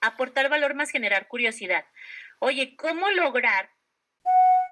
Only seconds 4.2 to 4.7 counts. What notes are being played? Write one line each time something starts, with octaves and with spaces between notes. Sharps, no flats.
F#5